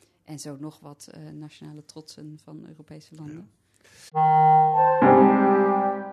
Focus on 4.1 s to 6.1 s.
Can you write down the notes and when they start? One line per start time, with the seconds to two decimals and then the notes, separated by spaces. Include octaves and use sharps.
4.14 D#3
4.73 C5 A5
5.02 G#2 C3 G3 G4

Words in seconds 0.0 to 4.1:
en zo nog wat eh, nationale trotsen van Europese landen.